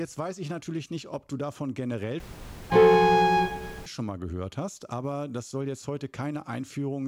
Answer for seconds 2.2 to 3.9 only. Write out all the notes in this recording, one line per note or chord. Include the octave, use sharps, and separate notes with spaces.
F3 F#3 A4 G#5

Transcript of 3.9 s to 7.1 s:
schon mal gehört hast, aber das soll jetzt heute keine Einführung